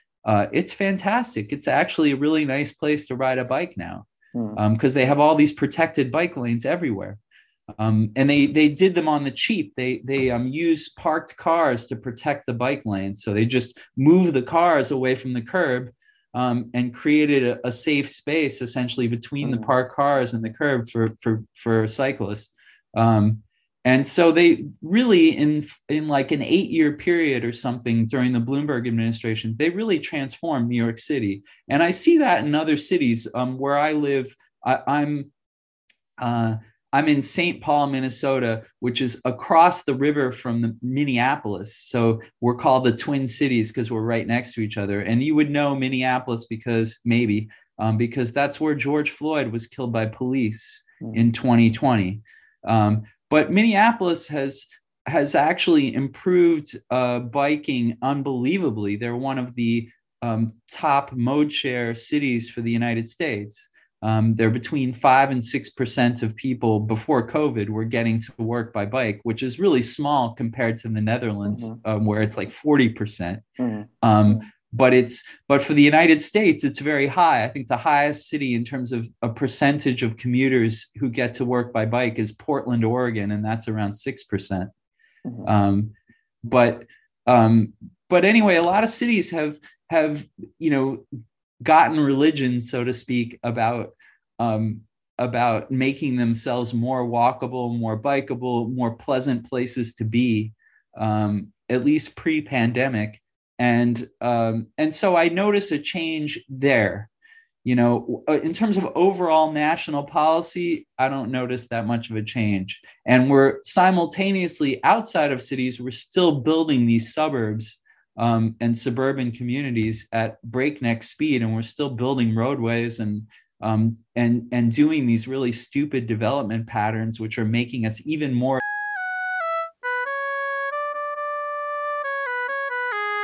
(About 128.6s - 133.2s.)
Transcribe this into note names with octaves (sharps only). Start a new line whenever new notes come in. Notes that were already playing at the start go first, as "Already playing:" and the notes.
Already playing: G#5
F#5
E5
B4
C#5
D5
D5
D5
C#5
B4
C#5
B4
G#4